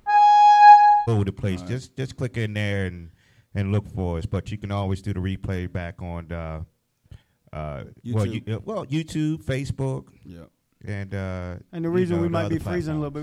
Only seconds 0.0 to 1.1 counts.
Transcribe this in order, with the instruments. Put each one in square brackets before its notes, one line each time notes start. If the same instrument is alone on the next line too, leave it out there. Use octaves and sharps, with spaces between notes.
[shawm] G#5